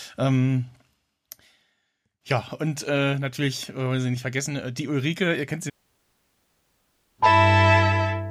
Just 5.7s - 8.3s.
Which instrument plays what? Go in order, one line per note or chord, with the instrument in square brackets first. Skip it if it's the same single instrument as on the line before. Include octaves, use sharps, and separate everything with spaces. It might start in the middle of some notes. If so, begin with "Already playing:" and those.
[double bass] G2 [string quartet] E4 A4 E5 [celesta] A5 B5